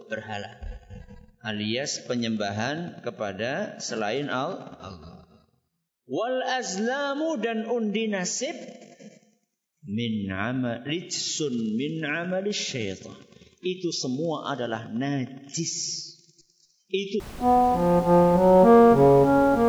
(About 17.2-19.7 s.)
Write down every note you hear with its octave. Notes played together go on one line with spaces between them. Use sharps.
B3
F3
F3
F#3
A#3
C#3
C#4
A#3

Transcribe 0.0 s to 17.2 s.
berhala. Alias penyembahan kepada selain Allah. Wal azlamu dan undi nasib min amal min amali syaitan. Itu semua adalah najis. Itu